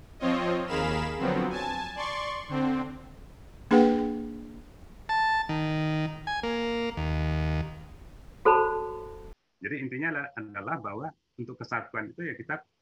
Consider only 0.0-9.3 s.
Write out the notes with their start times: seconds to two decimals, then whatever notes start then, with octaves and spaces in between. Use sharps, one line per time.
0.19 F3 C4 F4 C#5 D#5
0.67 D#2 G#4 A#4 F5 B5 E7
1.19 D3 F3 F#3 B3 C4
1.50 G#5 A5
1.96 D5 C6 C#6
2.49 D3 C4
3.71 A#3 D4 G#4 B4 F#5 G5
5.09 A5
5.49 D#3
6.27 G#5
6.43 A#3
6.97 D#2
8.45 F#4 A4 C5 C#5 A5 B5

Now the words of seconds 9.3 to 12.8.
Jadi intinya adalah bahwa untuk kesatuan itu ya kita